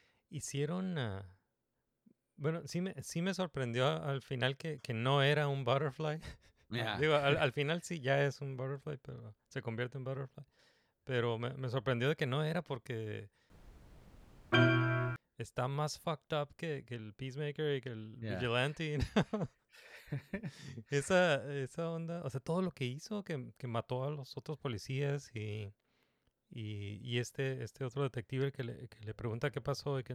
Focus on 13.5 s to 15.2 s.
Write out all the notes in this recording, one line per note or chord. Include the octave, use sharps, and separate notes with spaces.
B2 E4 F6 G6 D7 G7